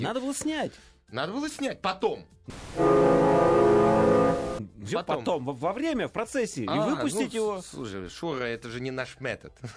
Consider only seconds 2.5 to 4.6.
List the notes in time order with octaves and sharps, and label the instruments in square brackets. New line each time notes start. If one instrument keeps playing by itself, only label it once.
[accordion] A2 C#3 E3 F3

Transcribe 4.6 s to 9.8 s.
Всё потом, во, во время, в процессе, и А, выпустить ну, его. Слушай, Шура, это же не наш метод.